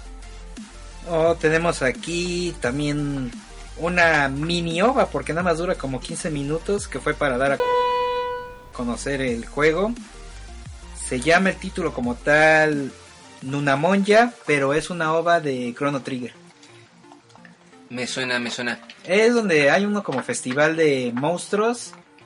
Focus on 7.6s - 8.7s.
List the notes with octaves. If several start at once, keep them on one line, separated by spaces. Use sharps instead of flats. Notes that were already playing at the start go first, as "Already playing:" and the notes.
Already playing: B4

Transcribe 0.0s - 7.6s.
Oh, tenemos aquí también una mini ova, porque nada más dura como 15 minutos, que fue para dar a